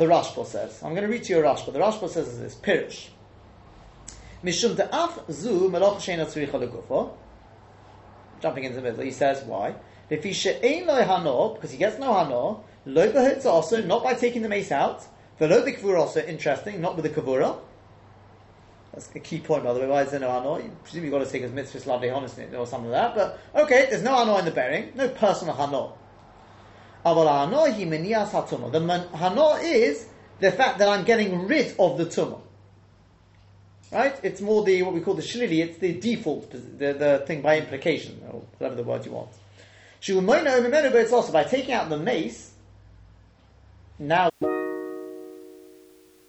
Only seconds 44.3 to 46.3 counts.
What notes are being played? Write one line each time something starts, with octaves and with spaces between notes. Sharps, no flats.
D#4 F#4 A#4 D#5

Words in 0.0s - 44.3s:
Rashba says. I'm going to read to you a Rashba. The Rashba says is this Pirish. Mishum de'af zu melach sheina tzricha legufo. Jumping into the middle, he says why? Because he gets no hano, lo b'hitz also, not by taking the mace out, v'lo b'kvura also, interesting, not with the kavura. That's a key point, by the way. Why is there no hano? You presume you've got to take his mitzvah lovely honestly or something like that. But okay, there's no hano in the bearing, no personal hano. Aval hano hi menias hatuma. The man- hano is the fact that I'm getting rid of the tumah. Right? It's more the what we call the shlili. It's the default, the, the thing by implication, or whatever the word you want. Shumoino but it's also by taking out the mace. Now